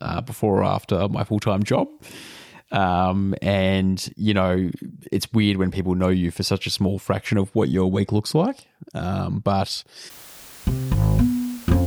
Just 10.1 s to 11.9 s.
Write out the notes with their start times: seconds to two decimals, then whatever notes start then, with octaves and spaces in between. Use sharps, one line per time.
10.67 C3
10.92 G#1
11.19 B3
11.68 F2 C#4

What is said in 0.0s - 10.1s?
uh, before or after my full time job. Um, and you know, it's weird when people know you for such a small fraction of what your week looks like. Um, but